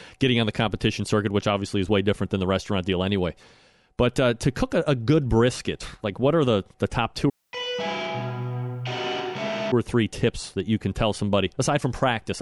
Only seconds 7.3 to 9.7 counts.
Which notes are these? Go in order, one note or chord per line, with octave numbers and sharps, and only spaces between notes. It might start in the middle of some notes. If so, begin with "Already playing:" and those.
B4
G3 E5 G#5
B2
F#4 G4 A#4 D5 D#5 F#5
C#3 G#3 A4 A#4 D5 E5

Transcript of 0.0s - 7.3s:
getting on the competition circuit, which obviously is way different than the restaurant deal anyway. But uh, to cook a, a, good brisket, like what are the, the top two